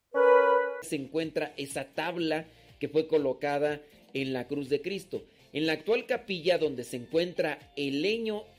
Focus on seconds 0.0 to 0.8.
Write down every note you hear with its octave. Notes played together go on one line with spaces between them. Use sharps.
C#4 A#4 B4